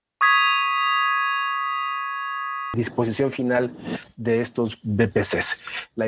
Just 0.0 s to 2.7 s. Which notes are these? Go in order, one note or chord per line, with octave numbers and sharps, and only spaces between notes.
C#6 D#6 G#6 B6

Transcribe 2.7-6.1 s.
disposición final de estos BPCs. La